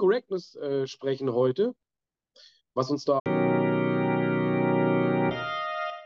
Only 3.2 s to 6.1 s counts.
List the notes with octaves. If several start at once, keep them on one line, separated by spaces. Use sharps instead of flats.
B2 D#3 F#3 C#4 G4 A#4
D#5 F5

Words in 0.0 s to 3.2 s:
Correctness äh, sprechen heute, was uns da